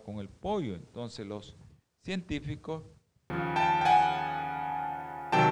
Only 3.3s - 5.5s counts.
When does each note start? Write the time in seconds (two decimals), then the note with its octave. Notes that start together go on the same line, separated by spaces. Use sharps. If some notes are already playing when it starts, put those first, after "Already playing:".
Already playing: D#2 C#3 F3
3.56 G5 A5
3.81 G5
3.85 F#5 G#5
5.32 C3 D#3 F#3 G5 A5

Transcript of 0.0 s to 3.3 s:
con el pollo. Entonces los científicos